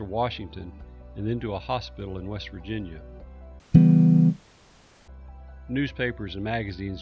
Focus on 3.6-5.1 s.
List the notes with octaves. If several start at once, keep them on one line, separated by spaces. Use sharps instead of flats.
C#3 E3 G3 B3